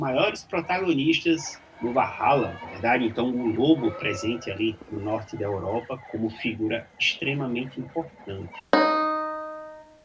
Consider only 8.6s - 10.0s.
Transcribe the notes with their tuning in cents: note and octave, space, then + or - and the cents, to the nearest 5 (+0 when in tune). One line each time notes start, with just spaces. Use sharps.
D#4 -5